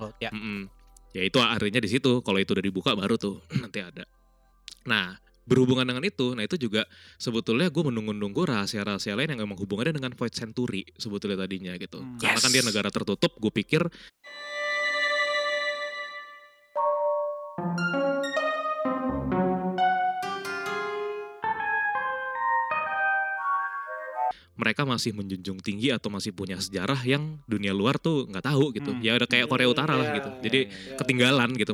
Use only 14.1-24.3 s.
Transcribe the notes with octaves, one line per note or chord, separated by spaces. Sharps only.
D5 B6
D5 A#5 C#6
F3
F6
C#4
A#6
D#5
C4
C#2
F#3
F#5
G4
F4
G#4
A4
G#5
C5
A#5
D#5
G5
A#5 C#6 F6 F#6
G6 G#6
C5 D#5
E5 F#5 A5 D#6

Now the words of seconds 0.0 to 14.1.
ya Mm-mm. Ya itu artinya di situ. Kalau itu udah dibuka baru tuh nanti ada. Nah berhubungan dengan itu, nah itu juga sebetulnya gue menunggu-nunggu rahasia-rahasia lain yang emang hubungannya dengan Void Century sebetulnya tadinya gitu. Hmm. Karena kan dia negara tertutup, gue pikir